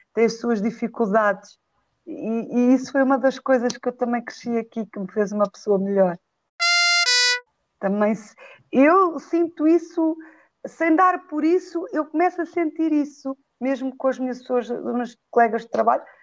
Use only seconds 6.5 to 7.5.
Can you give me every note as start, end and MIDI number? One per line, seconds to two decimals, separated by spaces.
6.61 7.02 77
7.06 7.34 71